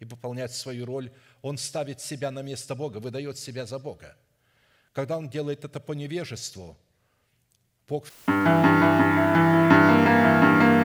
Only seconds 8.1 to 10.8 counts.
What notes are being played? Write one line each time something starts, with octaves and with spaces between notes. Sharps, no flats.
G2
E3
G2
E3
G2
E4
E3
E4
G2
A#3
A#3
E3
G2
A#3